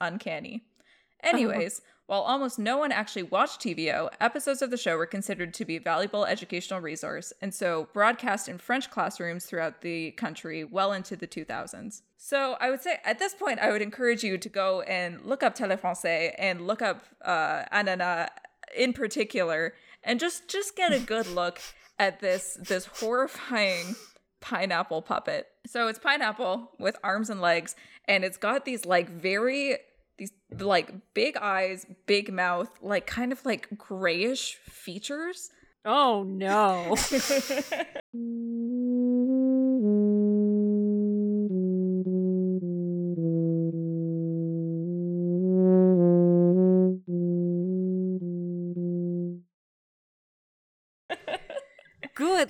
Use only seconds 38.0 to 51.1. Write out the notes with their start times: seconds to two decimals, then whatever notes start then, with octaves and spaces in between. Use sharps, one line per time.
38.14 A#3
38.69 B3
39.26 C4
39.81 G#3
41.49 F#3
42.05 F#3
42.61 F3
43.16 E3
43.72 E3
44.85 F3
45.40 F#3
45.97 F3
46.53 F#3
47.08 F3
47.64 F#3
48.21 F3
48.76 F3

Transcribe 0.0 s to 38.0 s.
uncanny. Uh-huh. Anyways, while almost no one actually watched TVO, episodes of the show were considered to be a valuable educational resource, and so broadcast in French classrooms throughout the country well into the 2000s. So I would say at this point, I would encourage you to go and look up Télé Français and look up uh, Anana in particular, and just just get a good look at this this horrifying pineapple puppet. So it's pineapple with arms and legs, and it's got these like very these like big eyes, big mouth, like kind of like grayish features. Oh no.